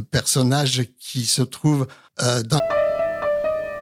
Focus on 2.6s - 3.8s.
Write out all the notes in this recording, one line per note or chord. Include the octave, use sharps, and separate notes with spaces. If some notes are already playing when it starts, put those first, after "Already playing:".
Already playing: E5
D5
D#5
E5
D5
D#5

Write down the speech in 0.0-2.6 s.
personnage qui se trouve euh, dans